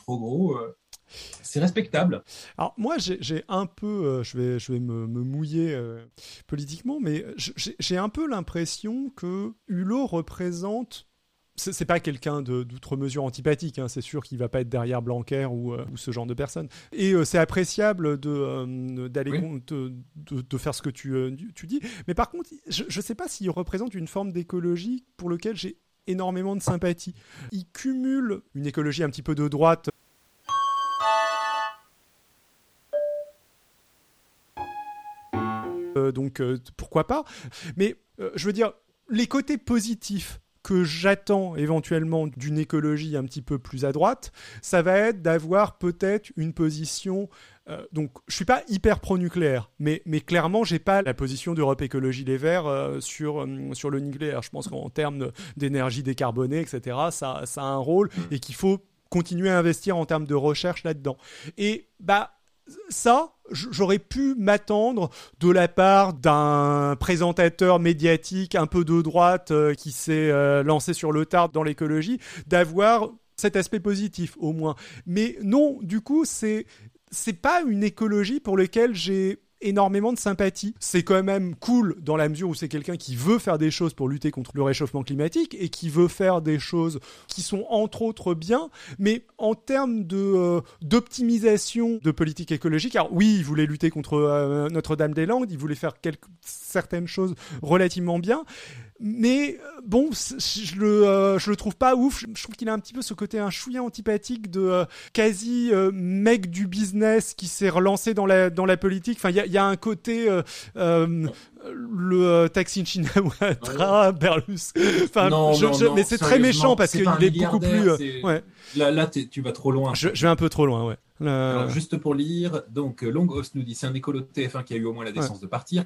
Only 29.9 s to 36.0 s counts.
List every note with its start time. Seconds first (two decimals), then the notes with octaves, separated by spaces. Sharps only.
30.49 C#6 G6
31.00 E5 A5 D#6 F#6
32.93 D5
34.57 G#5
35.33 A2
35.63 F3